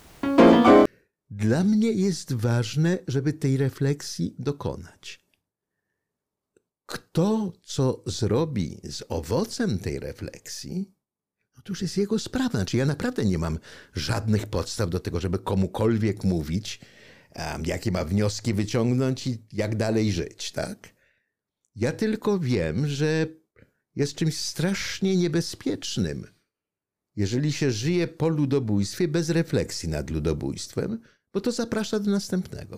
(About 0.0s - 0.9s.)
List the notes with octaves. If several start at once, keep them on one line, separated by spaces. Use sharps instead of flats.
C#4
F3 G#3 A#3 C4 C#4 E4
A#3 B3
G#3 C4 D4 E4 F#5 D6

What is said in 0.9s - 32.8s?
Dla mnie jest ważne, żeby tej refleksji dokonać. Kto co zrobi z owocem tej refleksji, no to już jest jego sprawa. Znaczy, ja naprawdę nie mam żadnych podstaw do tego, żeby komukolwiek mówić, um, jakie ma wnioski wyciągnąć i jak dalej żyć, tak? Ja tylko wiem, że jest czymś strasznie niebezpiecznym. Jeżeli się żyje po ludobójstwie bez refleksji nad ludobójstwem, bo to zaprasza do następnego,